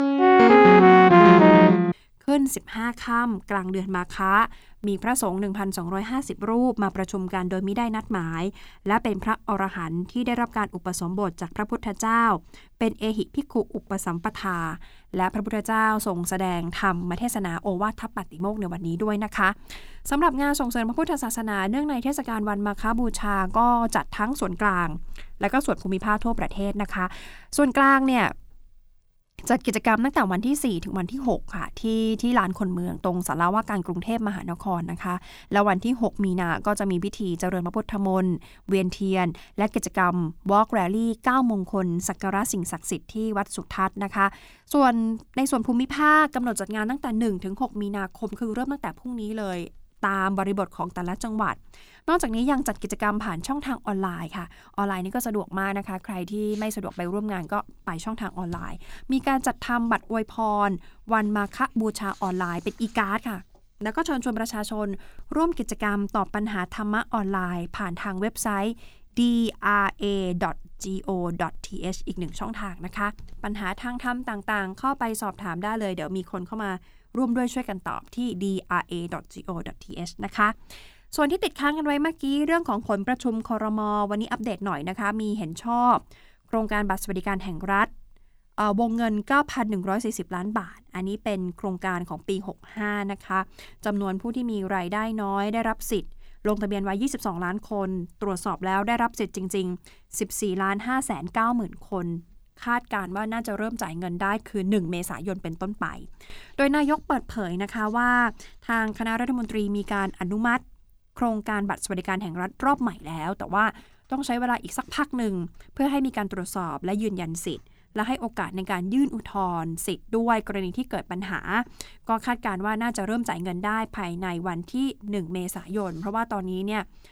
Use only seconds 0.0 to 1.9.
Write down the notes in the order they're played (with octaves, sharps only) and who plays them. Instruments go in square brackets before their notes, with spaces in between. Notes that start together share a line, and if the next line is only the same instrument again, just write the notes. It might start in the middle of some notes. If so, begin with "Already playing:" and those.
Already playing: [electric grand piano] C#4
[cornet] F#4
[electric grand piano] A#3
[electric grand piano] C4 [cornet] G#4
[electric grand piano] F#3
[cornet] F#4
[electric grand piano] F3 [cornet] F4
[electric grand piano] G#3
F#3
[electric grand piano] F3 [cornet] D#4
[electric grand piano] F3
F3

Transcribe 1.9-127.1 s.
ขึ้น 15 ค่ำกลางเดือนมาคะ มีพระสงฆ์ 1,250 รูปมาประชุมกันโดยไม่ได้นัดหมาย และเป็นพระอรหันต์ที่ได้รับการอุปสมบทจากพระพุทธเจ้าเป็นเอหิพิกุอุปสัมปทาและพระพุทธเจ้าทรงแสดงธรรมมาเทศนาโอวาทปฏิโมกในวันนี้ด้วยนะคะสำหรับงานส่งเสริมพระพุทธศาสนาเนื่องในเทศกาลวันมาคบูชาก็จัดทั้งส่วนกลางและก็ส่วนภูมิภาคทั่วประเทศนะคะส่วนกลางเนี่ย จัดกิจกรรมตั้งแต่วันที่ 4 ถึงวันที่ 6 ค่ะ ที่ที่ลานคนเมืองตรงสาราว่าการกรุงเทพมหานครนะคะ แล้ววันที่ 6 มีนาก็จะมีพิธีเจริญพระพุทธมนต์ เวียนเทียนและกิจกรรม Walk Rally 9มงคล สักการะสิ่งศักดิ์สิทธิ์ที่วัดสุทัศน์นะคะ ส่วน ในส่วนภูมิภาคกำหนดจัดงานตั้งแต่ 1 ถึง 6 มีนาคม คือเริ่มตั้งแต่พรุ่งนี้เลย ตามบริบทของแต่ละจังหวัดนอกจากนี้ยังจัดกิจกรรมผ่านช่องทางออนไลน์ค่ะออนไลน์นี่ก็สะดวกมากนะคะ ใครที่ไม่สะดวกไปร่วมงานก็ไปช่องทางออนไลน์มีการจัดทำบัตรอวยพรวันมาฆบูชาออนไลน์เป็นอีการ์ดค่ะแล้วก็เชิญชวนประชาชนร่วมกิจกรรมตอบปัญหาธรรมะออนไลน์ ผ่านทางเว็บไซต์ dra.go.th อีกหนึ่งช่องทางนะคะปัญหาทางธรรมต่างๆ เข้าไปสอบถามได้เลย เดี๋ยวมีคนเข้ามา ร่วมด้วยช่วยกันตอบที่ dra.go.th นะคะ ส่วนที่ติดค้างกันไว้เมื่อกี้ เรื่องของผลประชุมคอรมอวันนี้อัปเดตหน่อยนะคะ มีเห็นชอบโครงการบัตรสวัสดิการแห่งรัฐเอ่อวงเงิน 9,140 ล้านบาท อันนี้เป็นโครงการของปี 65 นะคะ จำนวนผู้ที่มีรายได้น้อยได้รับสิทธิ์ ลงทะเบียนไว้ 22 ล้านคน ตรวจสอบแล้วได้รับสิทธิ์จริง ๆ 14ล้าน5แสน9หมื่นคน คาดการณ์ว่าน่าจะเริ่มจ่ายเงินได้คือ 1 เมษายนเป็นต้นไป โดยนายกเปิดเผยนะคะว่าทางคณะรัฐมนตรีมีการอนุมัติโครงการบัตรสวัสดิการแห่งรัฐรอบใหม่แล้ว แต่ว่าต้องใช้เวลาอีกสักพักหนึ่งเพื่อให้มีการตรวจสอบและยืนยันสิทธิ์ และให้โอกาสในการยื่นอุทธรณ์สิทธิ์ด้วยกรณีที่เกิดปัญหา ก็คาดการณ์ว่าน่าจะเริ่มจ่ายเงินได้ภายในวันที่ 1 เมษายน เพราะว่าตอนนี้เนี่ย